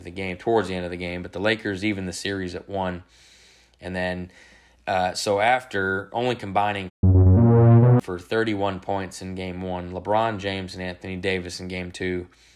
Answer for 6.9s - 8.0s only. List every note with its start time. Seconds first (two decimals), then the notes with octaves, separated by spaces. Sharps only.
7.03 F#2
7.14 F#2
7.26 F#2
7.37 A#2
7.82 B2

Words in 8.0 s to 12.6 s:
for 31 points in game one, LeBron James and Anthony Davis in game two,